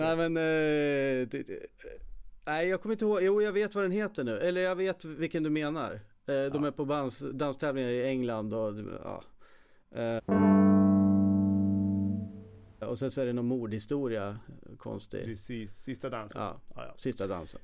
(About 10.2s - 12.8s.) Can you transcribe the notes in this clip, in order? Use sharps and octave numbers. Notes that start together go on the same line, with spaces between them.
G2 A3